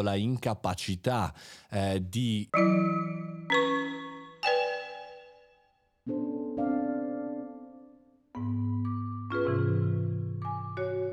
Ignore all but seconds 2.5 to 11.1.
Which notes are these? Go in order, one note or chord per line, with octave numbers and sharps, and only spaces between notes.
E3 F#3 E4 D5
C#4 B4 C#6
B4 D5 G5 G#5
B3 C#4 D4 A4 C5
C4 D4 D5 F5
G#2 B3
D6
C#4 F4 G#4 B4
G#2 C3 E3
G#5 D6
F#4 C#5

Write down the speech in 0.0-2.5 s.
la incapacità eh, di